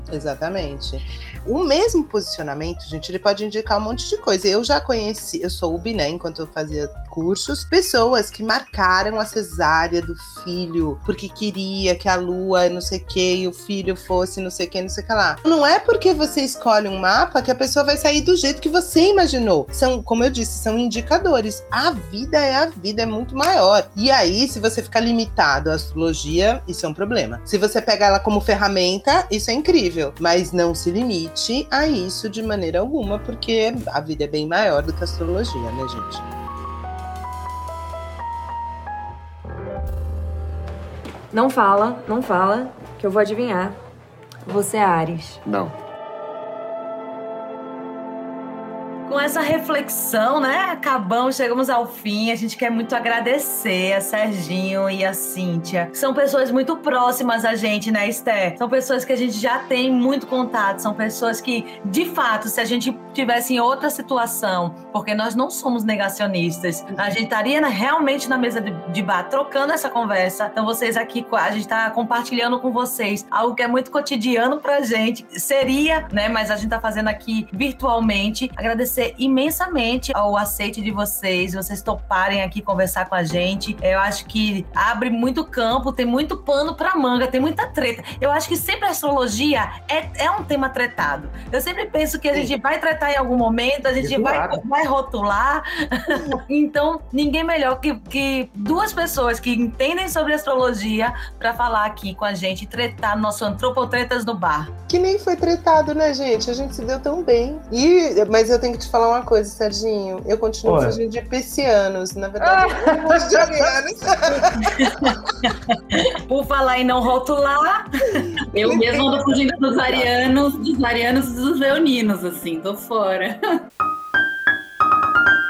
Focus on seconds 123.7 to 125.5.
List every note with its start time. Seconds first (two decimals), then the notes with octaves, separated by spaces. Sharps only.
123.80 D#6
124.14 G6
124.47 G#6
124.80 D#6
124.92 D#6
125.03 D#6
125.15 F6
125.26 G6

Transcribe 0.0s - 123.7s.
Exatamente. Exatamente. O mesmo posicionamento, gente, ele pode indicar um monte de coisa. Eu já conheci, eu soube, né, enquanto eu fazia cursos, pessoas que marcaram a cesárea do filho porque queria que a lua não sei o que e o filho fosse não sei o que, não sei o que lá. Não é porque você escolhe um mapa que a pessoa vai sair do jeito que você imaginou. São, como eu disse, são indicadores. A vida é a vida, é muito maior. E aí, se você ficar limitado à astrologia, isso é um problema. Se você pegar ela como ferramenta, isso é incrível. Mas não se limite a isso de maneira alguma, porque a vida é bem maior do que a astrologia, né, gente? Não fala, não fala, que eu vou adivinhar. Você é Ares. Não. Com essa reflexão, né? Acabamos, chegamos ao fim. A gente quer muito agradecer a Serginho e a Cíntia. São pessoas muito próximas a gente, né, Esther? São pessoas que a gente já tem muito contato. São pessoas que, de fato, se a gente tivesse em outra situação, porque nós não somos negacionistas, a gente estaria realmente na mesa de, bar trocando essa conversa. Então, vocês aqui, a gente está compartilhando com vocês algo que é muito cotidiano pra gente. Seria, né? Mas a gente tá fazendo aqui virtualmente. Agradecer agradecer imensamente ao aceite de vocês, vocês toparem aqui conversar com a gente. Eu acho que abre muito campo, tem muito pano para manga, tem muita treta. Eu acho que sempre a astrologia é, é um tema tretado. Eu sempre penso que a gente vai tratar em algum momento, a gente vai, vai rotular. então, ninguém melhor que, que duas pessoas que entendem sobre astrologia para falar aqui com a gente, tretar nosso Antropotretas no bar. Que nem foi tretado, né, gente? A gente se deu tão bem. E, mas eu tenho que te falar uma coisa, Serginho. Eu continuo Oi. fugindo de piscianos. Na verdade, eu de arianos. Por falar em não rotular, eu mesmo tô fugindo dos arianos, dos arianos e dos leoninos, assim, tô fora.